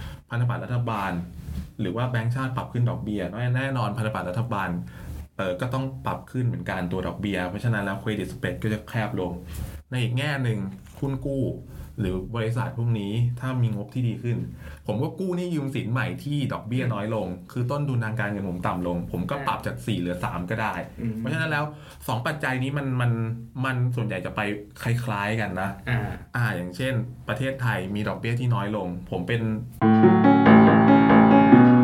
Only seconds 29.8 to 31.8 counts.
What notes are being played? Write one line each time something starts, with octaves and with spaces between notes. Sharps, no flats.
A2
F#3
C#4
A1
A1
C#4
A1
C#4
B2